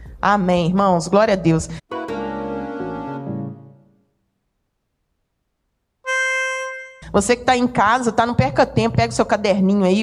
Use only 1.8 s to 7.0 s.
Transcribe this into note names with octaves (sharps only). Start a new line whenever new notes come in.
A#3 E4 F#4 B4 C#6
C#2 A#3 C#4 D4
A1 F#4
C#3
A2 G3
C5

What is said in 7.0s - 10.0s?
Você que está em casa, tá? Não perca tempo. Pega o seu caderninho aí.